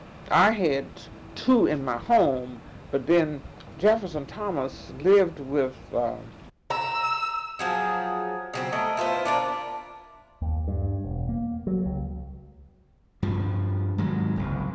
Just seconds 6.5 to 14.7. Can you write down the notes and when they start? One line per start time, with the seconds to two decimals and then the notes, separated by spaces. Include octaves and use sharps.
6.70 A#5 E6
7.59 F3 F#3 G#4
8.53 C#3 F#3 C4
8.72 A3 A#4 D#5
8.97 E4 F4 B4 C5
9.25 D4 F4 A#4
10.42 D#2
10.68 G2
11.04 E1
11.29 A#3
11.67 F#3
11.86 C#2
13.23 G2 F3
13.98 G#2 D#3 F#3
14.37 F#1 C2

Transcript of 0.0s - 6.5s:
I had two in my home, but then Jefferson Thomas lived with uh,